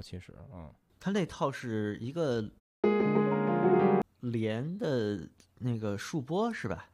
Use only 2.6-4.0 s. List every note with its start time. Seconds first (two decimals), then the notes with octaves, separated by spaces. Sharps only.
2.84 G#3 A#3 G#4
3.00 D3 G#3 G#4
3.15 G#3 G#4
3.26 C#4
3.31 A#3 A#4
3.47 F3 F4
3.63 F#3 F#4
3.68 F3 G#4
3.79 G3 G4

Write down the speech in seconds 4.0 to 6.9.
连的那个数波是吧？